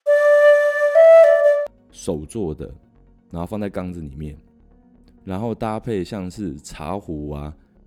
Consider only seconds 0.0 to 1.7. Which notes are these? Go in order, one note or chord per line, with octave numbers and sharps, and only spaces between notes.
D5
E5
D5
D5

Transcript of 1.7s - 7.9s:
手做的，然后放在缸子里面，然后搭配像是茶壶啊。